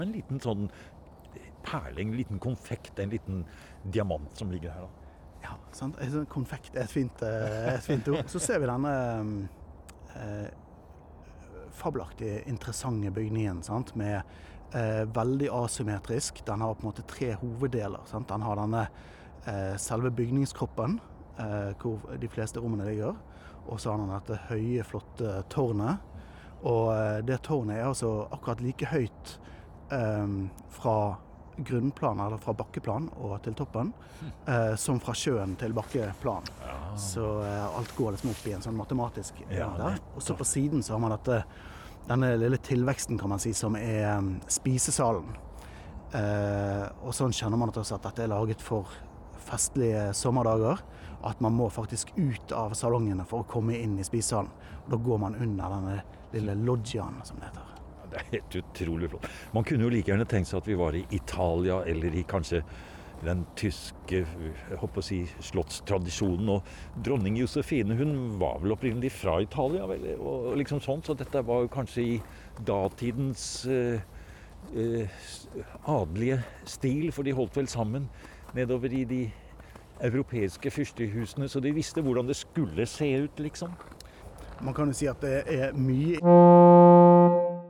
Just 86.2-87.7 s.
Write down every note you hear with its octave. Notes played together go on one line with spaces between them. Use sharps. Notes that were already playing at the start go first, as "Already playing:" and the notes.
F3